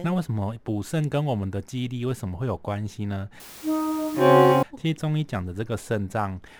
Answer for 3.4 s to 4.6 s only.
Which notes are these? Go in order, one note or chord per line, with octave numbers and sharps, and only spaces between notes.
D#4
C#3 C4 C#4 F#4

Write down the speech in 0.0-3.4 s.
那为什么补肾跟我们的记忆力为什么会有关系呢？